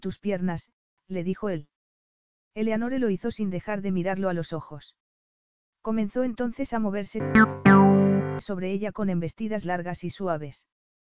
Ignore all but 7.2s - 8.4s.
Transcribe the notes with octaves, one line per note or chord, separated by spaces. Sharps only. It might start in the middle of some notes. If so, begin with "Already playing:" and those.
Already playing: G2 D3 C4 G4
A3
G2 D3 G3 C4 G4